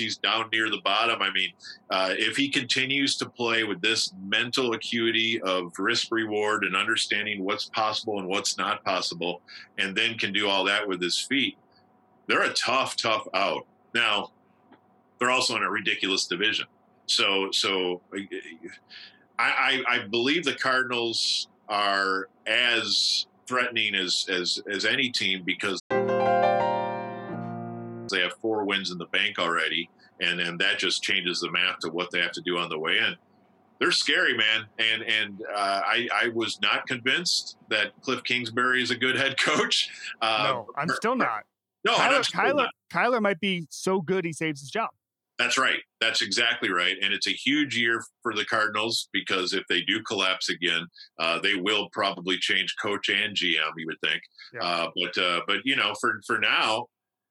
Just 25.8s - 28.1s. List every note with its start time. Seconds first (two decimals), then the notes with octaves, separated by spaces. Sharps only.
25.90 A#2 G3 G4 C5
26.08 C5 F5
26.20 G5
26.26 C5 F5
26.42 D5 G5
26.60 F5 A#5
27.28 A#2 F3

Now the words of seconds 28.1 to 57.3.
they have four wins in the bank already, and and that just changes the math to what they have to do on the way in. They're scary, man, and and uh, I I was not convinced that Cliff Kingsbury is a good head coach. Uh, no, I'm still not. No, Kyler, Kyler. Kyler might be so good he saves his job. That's right. That's exactly right. And it's a huge year for the Cardinals because if they do collapse again, uh, they will probably change coach and GM. You would think, yeah. uh, but uh, but you know, for for now,